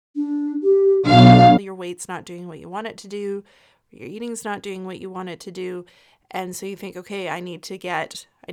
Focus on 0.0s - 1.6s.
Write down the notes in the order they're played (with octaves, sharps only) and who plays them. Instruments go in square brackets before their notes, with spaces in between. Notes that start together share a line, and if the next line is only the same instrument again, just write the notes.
[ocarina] D4
G4
[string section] B1 F5 [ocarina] D4